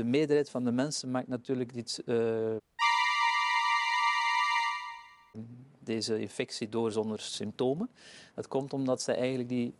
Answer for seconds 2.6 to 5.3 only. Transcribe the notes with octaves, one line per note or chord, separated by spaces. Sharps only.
A#5 B5 D6 C7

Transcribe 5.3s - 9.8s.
deze infectie door zonder symptomen. Dat komt omdat ze eigenlijk die